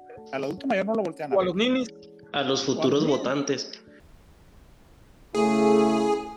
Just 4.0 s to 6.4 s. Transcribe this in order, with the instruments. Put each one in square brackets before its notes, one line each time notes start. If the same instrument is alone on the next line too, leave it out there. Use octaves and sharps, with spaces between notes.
[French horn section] C#3 A3 E4 [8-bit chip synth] G#4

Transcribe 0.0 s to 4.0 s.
Al adulto mayor no lo voltean a O a los niños. A los futuros votantes.